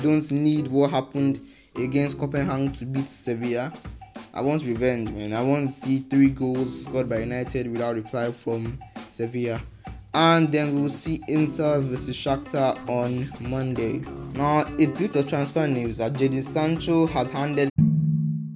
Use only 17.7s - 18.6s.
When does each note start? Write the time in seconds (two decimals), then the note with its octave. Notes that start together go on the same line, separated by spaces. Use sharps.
17.78 D#3 F3 A3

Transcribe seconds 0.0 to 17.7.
don't need what happened against Copenhagen to beat Sevilla. I want revenge, man. I want to see three goals scored by United without reply from Sevilla. And then we will see Inter versus Shakhtar on Monday. Now, a bit of transfer news that Jadon Sancho has handed